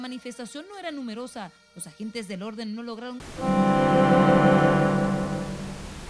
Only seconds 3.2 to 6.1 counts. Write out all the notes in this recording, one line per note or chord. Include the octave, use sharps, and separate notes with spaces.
D3 E3 F#3 G3 C4